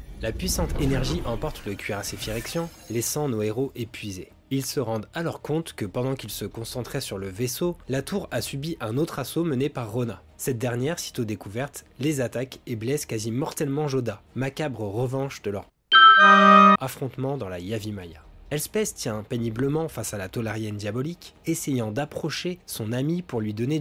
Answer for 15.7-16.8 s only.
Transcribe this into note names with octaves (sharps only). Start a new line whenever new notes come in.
E6 G6 G7
G3 D#5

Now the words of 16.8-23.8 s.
affrontement dans la Yavimaya. Elspeth tient péniblement face à la Tolarienne diabolique, essayant d'approcher son ami pour lui donner